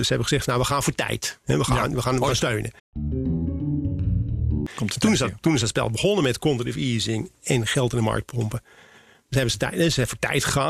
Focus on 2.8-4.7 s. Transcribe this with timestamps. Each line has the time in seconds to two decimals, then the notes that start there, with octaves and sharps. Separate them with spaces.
2.96 D2
3.12 C3
3.25 E2
3.47 C#4
3.60 D3
3.85 F#2
4.04 A#1
4.28 D#1
4.51 D2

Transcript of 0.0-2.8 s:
Dus ze hebben gezegd, nou we gaan voor tijd. Hè, we gaan, Ja. we gaan, gaan Ooit steunen.